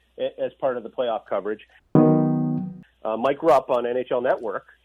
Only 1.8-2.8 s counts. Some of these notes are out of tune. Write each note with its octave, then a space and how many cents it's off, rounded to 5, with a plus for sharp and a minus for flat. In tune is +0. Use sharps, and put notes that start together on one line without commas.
D#3 +0 F#3 +0 B3 +0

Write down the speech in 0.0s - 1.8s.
as part of the playoff coverage,